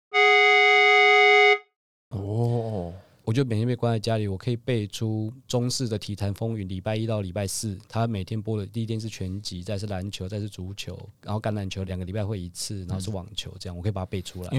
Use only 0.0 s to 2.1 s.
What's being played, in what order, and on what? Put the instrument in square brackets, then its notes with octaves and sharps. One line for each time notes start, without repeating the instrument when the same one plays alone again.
[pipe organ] G#4 F#5